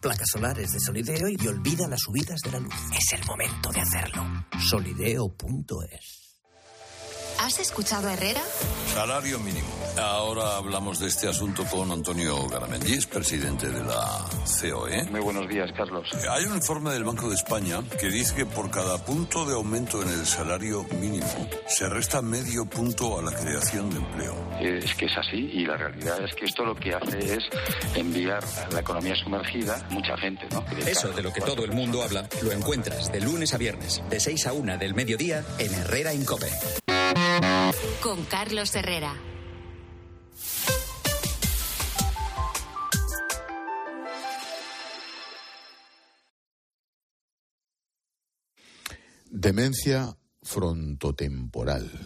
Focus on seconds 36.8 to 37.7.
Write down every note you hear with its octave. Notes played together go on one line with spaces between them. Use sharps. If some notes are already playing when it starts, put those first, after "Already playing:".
C#4 F#4
F3
F#2